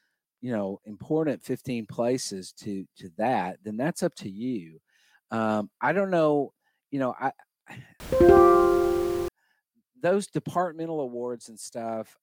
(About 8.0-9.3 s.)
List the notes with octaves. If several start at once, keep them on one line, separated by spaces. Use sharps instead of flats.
C5
F4
G4
F4